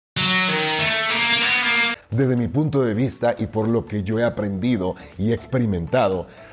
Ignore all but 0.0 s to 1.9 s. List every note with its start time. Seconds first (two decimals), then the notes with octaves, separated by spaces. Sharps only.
0.17 F#3
0.48 D#3
0.78 A3
1.10 A#3
1.33 A#3
1.42 B3
1.63 A#3